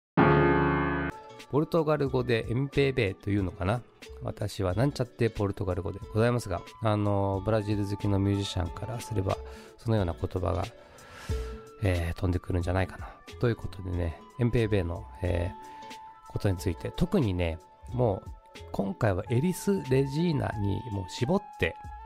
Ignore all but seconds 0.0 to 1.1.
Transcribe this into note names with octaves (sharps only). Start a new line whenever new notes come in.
D2 C#3 F3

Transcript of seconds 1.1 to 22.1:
ポルトガル語でエミペーベーというのかな私はなんちゃってポルトガル語でございますが、あの、ブラジル好きのミュージシャンからすれば、そのような言葉が、えー飛んでくるんじゃないかな。ということでね、エンペーベーの、えーことについて、特にね、もう、今回はエリス・レジーナにもう絞って